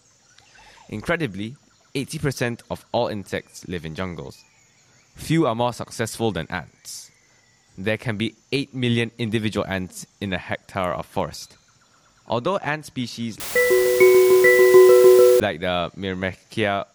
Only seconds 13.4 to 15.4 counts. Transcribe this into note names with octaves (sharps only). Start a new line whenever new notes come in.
B4 B6
F#4
B4
F#4 C#7
F#4
F#4
B4 B6
F#4
F#4
B4
F#4
B4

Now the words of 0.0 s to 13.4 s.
Incredibly, 80% of all insects live in jungles. Few are more successful than ants. There can be 8 million individual ants in a hectare of forest. Although ant species